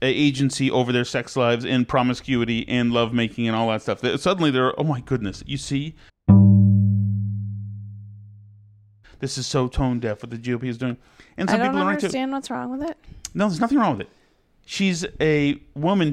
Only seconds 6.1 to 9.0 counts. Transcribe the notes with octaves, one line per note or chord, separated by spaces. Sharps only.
G#2 G3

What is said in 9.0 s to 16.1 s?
this is so tone deaf what the GOP is doing. And some I don't people are right too. understand what's wrong with it. No, there's nothing wrong with it. She's a woman